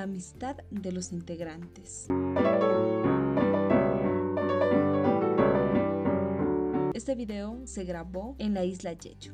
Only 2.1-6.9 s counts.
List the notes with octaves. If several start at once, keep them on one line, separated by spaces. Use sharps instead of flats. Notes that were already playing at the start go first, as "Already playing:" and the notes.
Already playing: F#2 C#3 F#3
A2 G3 B4 D5
C#5 E5
B4 D5
A4 C#5
A2 F#3
C#2 C#3 F#3
G2 E3 G3 B4 D5
B4 D5
C#2 B2 G3 C#5 E5
G2 F#3
G2 F#3 D5
C#5
B4 D5
G2 D3 G3
C#5
A2 E3 G3 G4 B4
F#4 A4
C#2 B2 G3 A4 C#5
B4 D5
G2 E3 G3
F#2 C#3 G3
D2 D3 F#3
D3 F#3